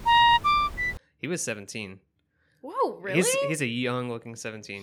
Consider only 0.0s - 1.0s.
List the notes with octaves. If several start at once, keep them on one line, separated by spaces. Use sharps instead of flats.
A#5
D6
B6